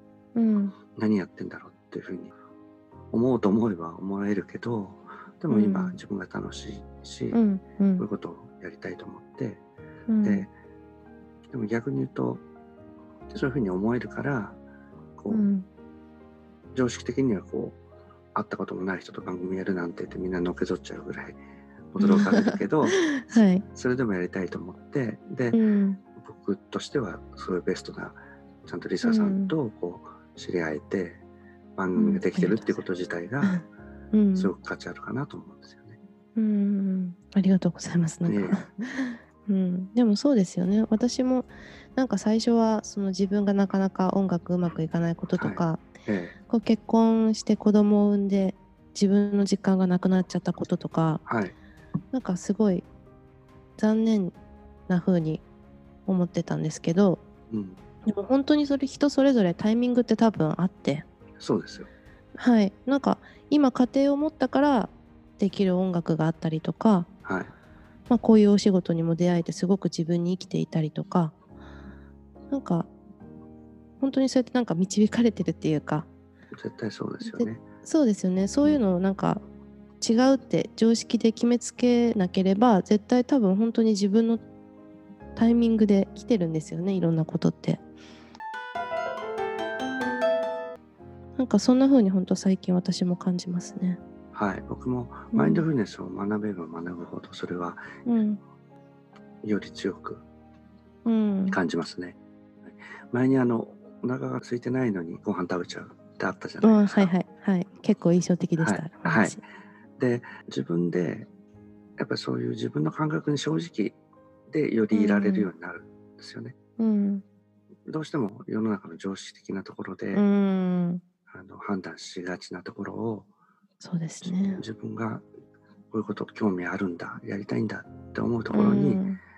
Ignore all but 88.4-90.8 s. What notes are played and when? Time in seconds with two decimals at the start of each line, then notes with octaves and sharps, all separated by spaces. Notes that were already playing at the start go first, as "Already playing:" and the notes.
Already playing: A5
88.54 B4
88.75 B4 F5
88.91 E5
88.97 F5
89.06 C5
89.17 A4 C6
89.38 G4 A4
89.59 E4 G5
89.79 C4 G5
90.00 B3 A5
90.21 E5
90.43 A5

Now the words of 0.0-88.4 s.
うん、何やってんだろうっていうふうに思うと思えば思えるけどでも今うん。自分が楽しいし、う、こん、う。ういうんことをやりたいと思って。うん。で、でも逆に言うとそういうふうに思えるからこう、うん、常識的にはこう会ったこともない人と番組やるなんてってみんなのけぞっちゃうぐらい驚かれるけどはい。それでもやりたいと思ってで、うん、僕としてはすごいベストなちゃんとリサさんとこう知り合えて番組ができてるっていうこと自体がうん、すごく価値あるかなと思うんですよね。うん、ありがとうございます。なんか、ねうん、でもそうですよね。私もなんか最初はその自分がなかなか音楽うまくいかないこととか、ええ。こう結婚して子供を産んで自分の時間がなくなっちゃったこととか、はい。なんかすごい残念な風に思ってたんですけどうん、でも本当にそれ人それぞれタイミングって多分あってそうですよ。はいなんか今家庭を持ったからできる音楽があったりとか、はい。まあ、こういうお仕事にも出会えてすごく自分に生きていたりとかなんか本当にそうやってなんか導かれてるっていうか絶対そうですよね。そうですよねそういうのをなんか違うって常識で決めつけなければ絶対多分本当に自分のタイミングで来てるんですよねいろんなことって。